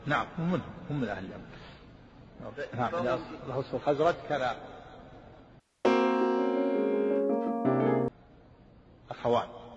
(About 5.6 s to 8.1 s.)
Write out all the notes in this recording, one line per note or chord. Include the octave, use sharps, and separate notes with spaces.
A#3 C4 F#4
A#4
F#4
C#4
C#4
G#3
G#3
C#4
A#3
A#3
C3 D4 E4
A4
A#3 G#4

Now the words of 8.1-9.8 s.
أخوان